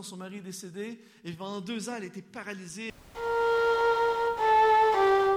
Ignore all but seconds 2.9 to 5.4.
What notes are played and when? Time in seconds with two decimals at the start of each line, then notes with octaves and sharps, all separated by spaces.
3.21 A#4
4.39 A4
4.97 G4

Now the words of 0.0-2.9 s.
Son mari est décédé. Et pendant deux ans, elle était paralysée.